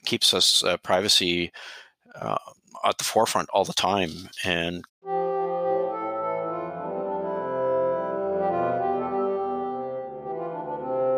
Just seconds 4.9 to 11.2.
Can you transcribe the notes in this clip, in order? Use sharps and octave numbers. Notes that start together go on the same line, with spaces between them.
F3 G4
F3
A2 G4
A2 A4
E3 A4
F2 F4
G3 D4
B3
C4
F2 D4
E4
C3
F2
G3
F2
G4
B2 F4
E2 G4
A4
G3 G4
E2
C3
D2
E3 G4
F4
D2 D4
D4
C3 C4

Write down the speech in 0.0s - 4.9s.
keeps us uh, privacy uh, at the forefront all the time, and